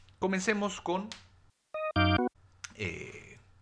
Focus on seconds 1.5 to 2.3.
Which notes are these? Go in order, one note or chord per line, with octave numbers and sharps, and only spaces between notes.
D#5
F#2 D#4 F5 D6 G6
B3 F#4